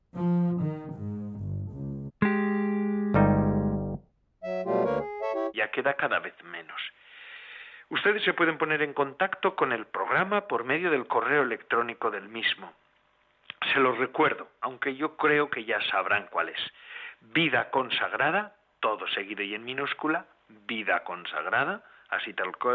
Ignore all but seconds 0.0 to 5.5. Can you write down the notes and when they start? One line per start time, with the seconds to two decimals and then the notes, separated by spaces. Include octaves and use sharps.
0.15 F3
0.60 D#3
0.94 G#2
1.40 G1
1.71 C#2
2.22 G#3 G4
3.14 G1 G3 D#4
4.44 F#3 E5
4.66 B2 F#3 G3 A3 F4 G4
4.84 D2 D3 A#3 A#4 B4 C#5
4.99 G#4
5.22 A4 C#5 E5
5.35 E4 G4 C#5